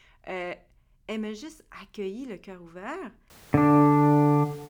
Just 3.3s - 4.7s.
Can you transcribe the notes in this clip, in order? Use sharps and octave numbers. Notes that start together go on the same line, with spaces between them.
D3 D4